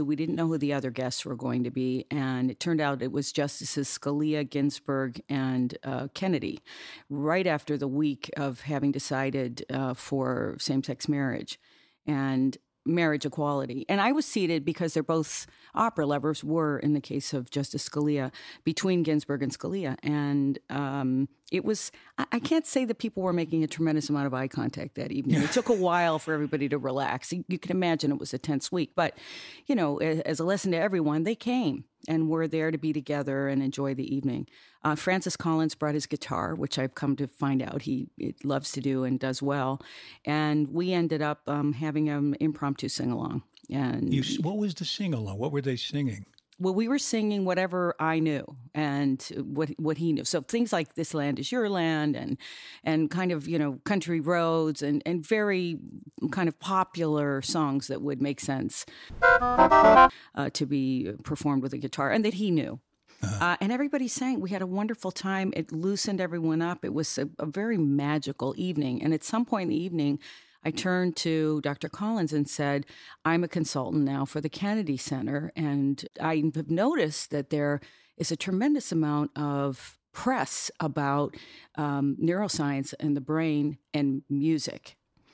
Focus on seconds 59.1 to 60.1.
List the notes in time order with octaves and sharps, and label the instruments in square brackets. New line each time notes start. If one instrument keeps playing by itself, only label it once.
[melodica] B4 C5 F5
B3
F#3 C4 D#4 E4
D#4 G4 E5
F#3 A3 D4 E5
C4 F4 G5